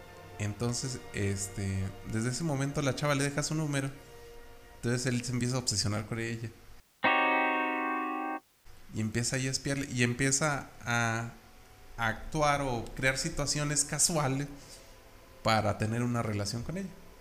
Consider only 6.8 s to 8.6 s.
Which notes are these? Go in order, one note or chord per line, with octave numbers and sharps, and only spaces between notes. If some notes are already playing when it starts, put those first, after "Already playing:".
C4 D#4 F#4 G4 C#5